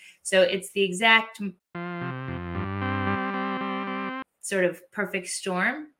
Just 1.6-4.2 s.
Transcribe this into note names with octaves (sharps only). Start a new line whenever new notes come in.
F3
C3
F2
G2
C4
G3
C4
G3
C4